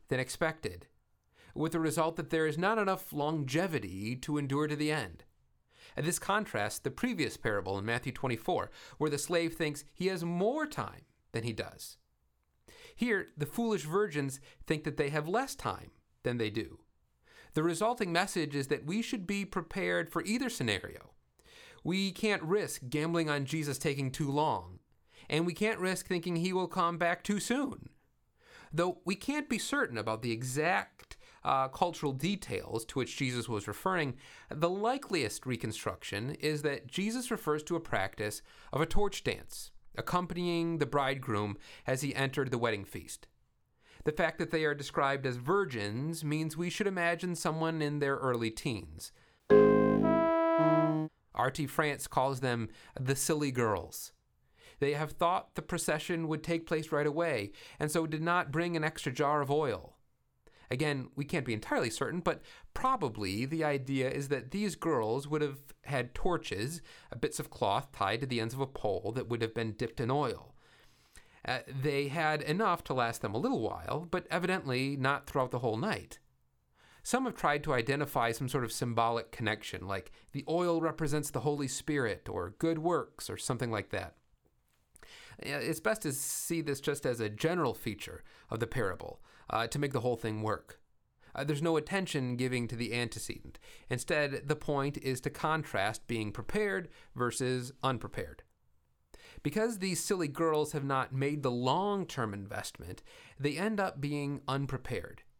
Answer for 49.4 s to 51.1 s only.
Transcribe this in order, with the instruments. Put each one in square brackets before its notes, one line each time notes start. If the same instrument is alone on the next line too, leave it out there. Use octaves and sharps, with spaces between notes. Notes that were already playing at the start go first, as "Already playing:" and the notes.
[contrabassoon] G#1 [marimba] G#4 [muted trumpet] C5
[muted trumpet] E4
[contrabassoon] D#3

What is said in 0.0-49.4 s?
than expected, with the result that there is not enough longevity to endure to the end. And this contrasts the previous parable in Matthew 24, where the slave thinks he has more time than he does. Here, the foolish virgins think that they have less time than they do. The resulting message is that we should be prepared for either scenario. We can't risk gambling on Jesus taking too long, and we can't risk thinking he will come back too soon. Though we can't be certain about the exact uh, cultural details to which Jesus was referring, the likeliest reconstruction is that Jesus refers to a practice of a torch dance, accompanying the bridegroom as he entered the wedding feast. The fact that they are described as virgins means we should imagine someone in their early teens